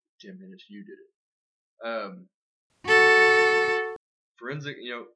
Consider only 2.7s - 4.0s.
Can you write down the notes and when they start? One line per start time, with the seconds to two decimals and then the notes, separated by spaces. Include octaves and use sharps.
2.87 F#4 A4